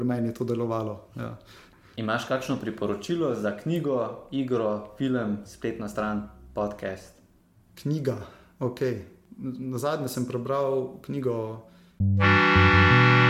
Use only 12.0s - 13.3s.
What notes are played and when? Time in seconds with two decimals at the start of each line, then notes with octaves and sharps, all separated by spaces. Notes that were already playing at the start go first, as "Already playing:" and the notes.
Already playing: G2
12.19 E3 G3 D4 F#4
12.55 F#2
12.73 F#2
12.91 B2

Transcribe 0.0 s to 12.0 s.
meni je to delovalo. Ja. Imaš kakšno priporočilo za knjigo, igro, film, spletno stran, podcast? Knjiga, ok. Na zadnje sem prebral knjigo